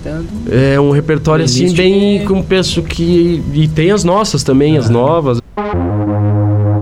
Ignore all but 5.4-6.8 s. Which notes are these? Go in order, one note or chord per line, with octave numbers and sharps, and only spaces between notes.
G#3
F2
G#2
G#2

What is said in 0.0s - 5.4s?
É um repertório assim bem como penso que e tem as nossas também, as novas